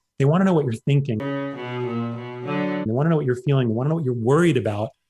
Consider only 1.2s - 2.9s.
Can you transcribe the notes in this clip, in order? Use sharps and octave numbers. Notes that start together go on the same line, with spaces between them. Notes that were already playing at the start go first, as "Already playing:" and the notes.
Already playing: C#3
B2
A#2
B2
D3 F#3